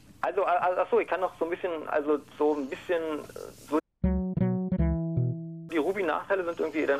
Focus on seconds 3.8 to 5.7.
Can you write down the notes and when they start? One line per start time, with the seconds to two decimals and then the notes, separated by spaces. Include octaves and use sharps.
4.03 C#2 F#3
4.37 E3
4.41 B2 F#3
4.72 F#3
4.78 C#2 E3
5.17 B2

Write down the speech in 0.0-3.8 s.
Also, achso, ich kann noch so ein bisschen, also so ein bisschen, so